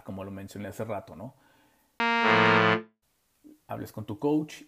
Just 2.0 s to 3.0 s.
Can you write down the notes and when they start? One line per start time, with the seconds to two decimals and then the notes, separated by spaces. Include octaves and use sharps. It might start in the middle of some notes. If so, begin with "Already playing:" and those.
Already playing: A#3
2.22 A2 F3